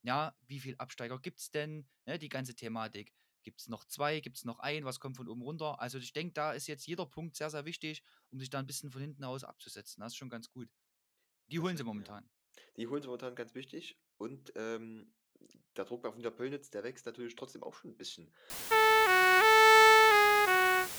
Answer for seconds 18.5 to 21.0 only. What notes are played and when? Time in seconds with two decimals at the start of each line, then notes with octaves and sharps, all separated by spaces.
18.71 A4
19.06 F#4
19.41 A4
20.11 G#4
20.47 F#4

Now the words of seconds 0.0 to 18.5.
Ja, wie viele Absteiger gibt es denn? Ne, die ganze Thematik. Gibt es noch zwei? Gibt es noch einen? Was kommt von oben runter? Also ich denke, da ist jetzt jeder Punkt sehr, sehr wichtig, um sich da ein bisschen von hinten aus abzusetzen. Das ist schon ganz gut. Die holen sie stimmt, ja. momentan. Die holen sie momentan ganz wichtig. Und ähm, der Druck auf Niederpölnitz, der wächst natürlich trotzdem auch schon ein bisschen.